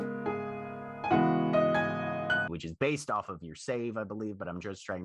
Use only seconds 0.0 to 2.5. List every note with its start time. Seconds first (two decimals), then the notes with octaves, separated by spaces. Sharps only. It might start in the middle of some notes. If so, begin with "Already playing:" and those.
Already playing: C#3 G#3 B3 A#4
0.26 G#4 G#5
1.04 G#5
1.10 C#3 E3 G#3 B3 F#4 F#5
1.53 D#5 D#6
1.74 G#5 G#6
2.30 F#6